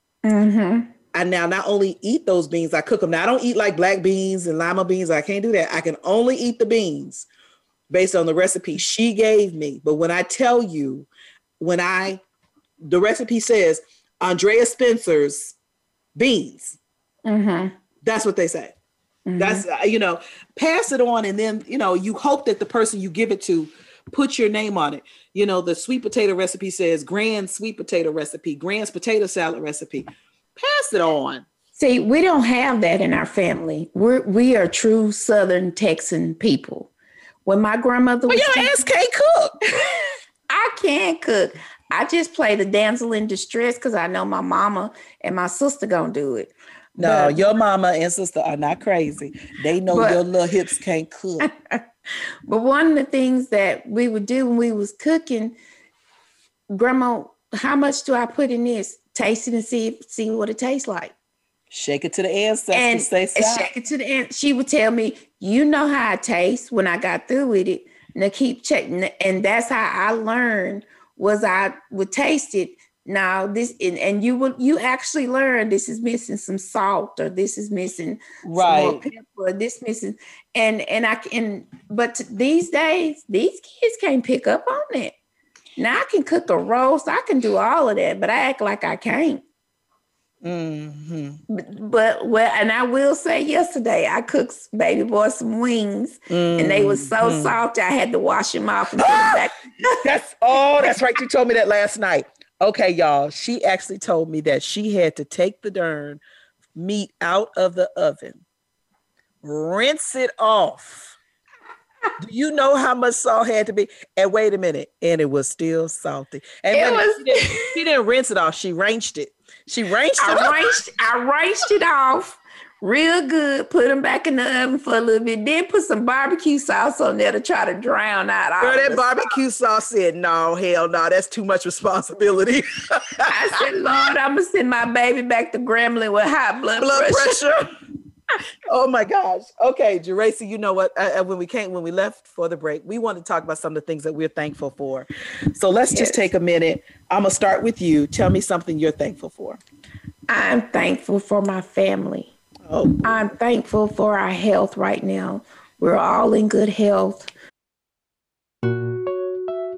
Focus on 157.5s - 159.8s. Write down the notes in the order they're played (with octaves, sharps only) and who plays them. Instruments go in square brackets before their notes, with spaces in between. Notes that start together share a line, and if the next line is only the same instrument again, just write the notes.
[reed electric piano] A#2 [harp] F#4
[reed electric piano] C#5
E5